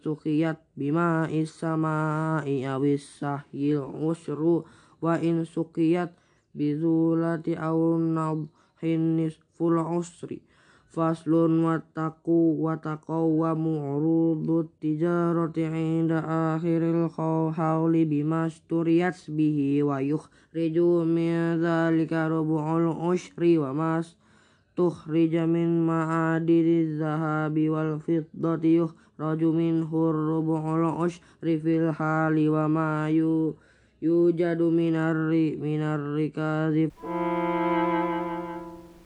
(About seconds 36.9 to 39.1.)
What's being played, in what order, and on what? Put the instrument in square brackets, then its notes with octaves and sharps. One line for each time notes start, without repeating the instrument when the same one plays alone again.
[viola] F3 E4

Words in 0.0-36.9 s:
sukiyat bima is-sama'i awis sahyil usru wa in sukiyat bizulati aw nadhin nisful usri. Faslun wataku wataqawwamu urudut tijarati inda akhiril hawli bimasturiyat bihi wa yukhriju min dhalika rubu'ul ushri wa mas tukhrija min ma'adiri zahabi wal fiddati yukhraju minhu rubu'ul ushri fil hali ma yujadu minarri minarrikazi